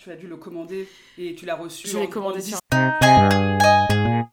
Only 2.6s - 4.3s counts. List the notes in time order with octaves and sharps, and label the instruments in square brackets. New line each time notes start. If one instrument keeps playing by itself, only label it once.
[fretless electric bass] C3 [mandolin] D#4
[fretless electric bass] C3 [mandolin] G#4 D#5 G#5
[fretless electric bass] G2
[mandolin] G#4
D#5 G#5
[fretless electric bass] G#2 [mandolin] G#4
[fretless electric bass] A#2